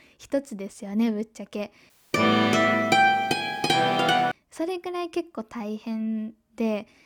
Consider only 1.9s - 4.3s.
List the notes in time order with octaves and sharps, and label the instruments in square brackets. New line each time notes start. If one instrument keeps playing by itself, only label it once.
[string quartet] A2 E3 G3 B3 [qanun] D5
[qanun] E5
G5
G#5
G#5
[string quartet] C3 E3 G3 B3 [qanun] G5
[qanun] F5
F#5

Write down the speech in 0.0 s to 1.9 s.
一つですよね、ぶっちゃけ。